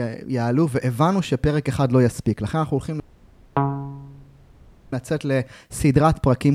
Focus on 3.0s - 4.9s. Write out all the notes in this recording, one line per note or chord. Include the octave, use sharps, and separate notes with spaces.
C#3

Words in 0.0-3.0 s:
אה, יעלו, והבנו שפרק אחד לא יספיק. לכן אנחנו הולכים